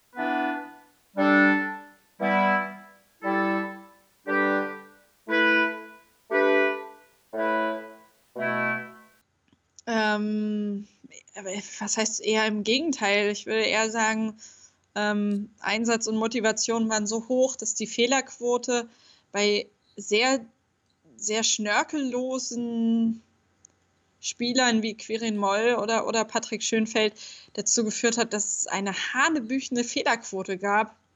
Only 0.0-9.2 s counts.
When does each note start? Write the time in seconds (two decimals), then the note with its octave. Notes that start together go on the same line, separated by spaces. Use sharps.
0.14 E3 B3 D4 B4
1.17 G3 D4 A4
2.19 E3 G3 B3 E4
3.23 G3 E4 A4
4.25 D3 G3 D4 G4 B4
5.27 A3 E4 B4
6.30 A3 D4 G4 B4
7.33 A2 A3 E4 B4
8.36 B2 A3 E4